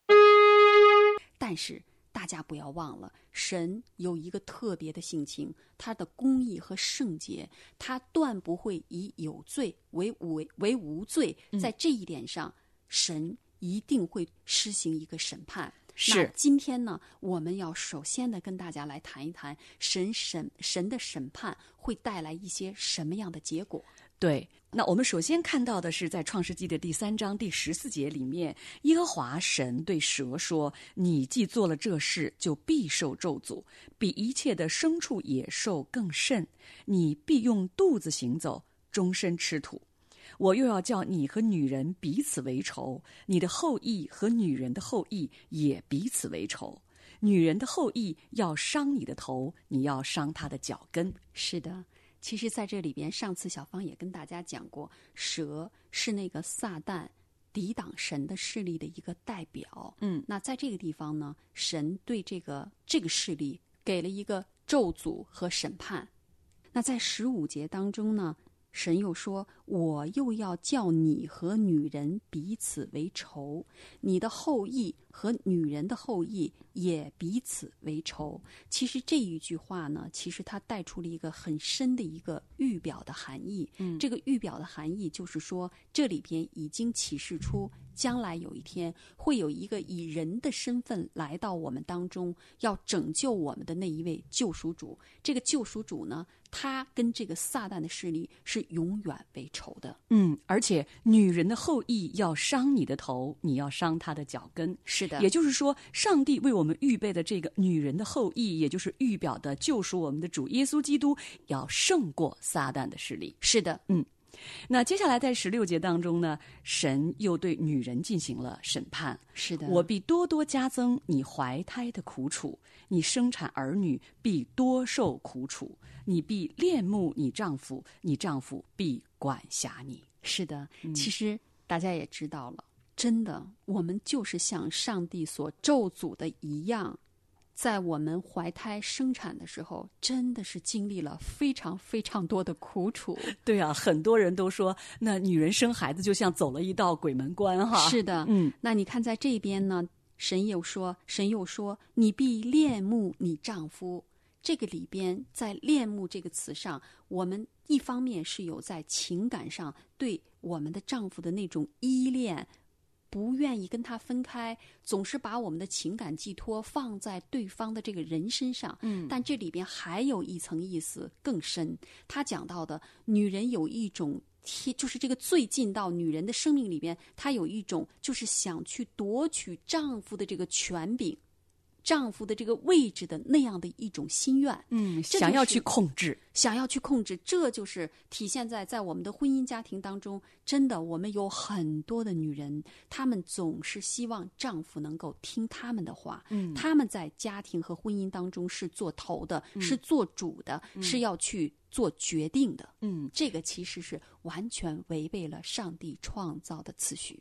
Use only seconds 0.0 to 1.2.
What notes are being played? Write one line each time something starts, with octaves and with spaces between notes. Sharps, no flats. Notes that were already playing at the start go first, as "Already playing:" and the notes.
G#4